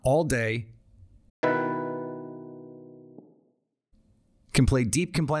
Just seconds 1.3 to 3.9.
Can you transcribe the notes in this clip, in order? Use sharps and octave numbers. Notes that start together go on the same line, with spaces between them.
B2 D#3 E4 B4